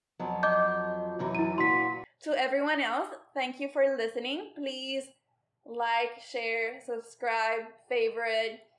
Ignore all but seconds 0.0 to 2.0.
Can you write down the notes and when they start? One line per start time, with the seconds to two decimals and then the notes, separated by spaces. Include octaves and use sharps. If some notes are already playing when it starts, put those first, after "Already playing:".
0.19 F2 F3 F#3
0.43 D#5 D6 G6
1.19 F#2 E3 F#3
1.35 E4 D#7
1.58 A#2 F#4 C6 B6